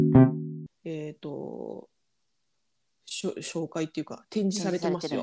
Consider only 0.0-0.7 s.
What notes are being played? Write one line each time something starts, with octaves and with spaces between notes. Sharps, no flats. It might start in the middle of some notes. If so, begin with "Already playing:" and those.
Already playing: D#3 A#3 C#4 F#4
C3